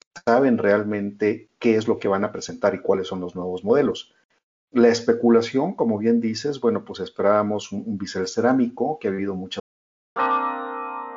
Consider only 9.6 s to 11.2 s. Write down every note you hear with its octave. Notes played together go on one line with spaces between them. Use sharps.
A#3 C4 D4 D#5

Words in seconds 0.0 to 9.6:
saben realmente qué es lo que van a presentar y cuáles son los nuevos modelos. La especulación, como bien dices, bueno, pues esperábamos un, bisel cerámico, que ha habido mucha